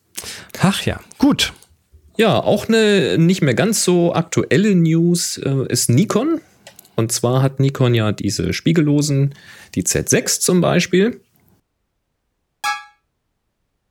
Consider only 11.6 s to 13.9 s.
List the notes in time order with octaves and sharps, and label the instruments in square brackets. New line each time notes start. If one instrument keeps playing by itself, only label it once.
[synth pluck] G#5 D6 E6 C#7